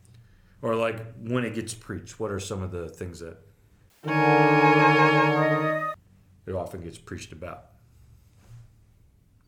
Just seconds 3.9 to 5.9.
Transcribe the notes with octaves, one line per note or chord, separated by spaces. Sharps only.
D3 D#3 A#4 C#5 G#5
D5 D#5 D#6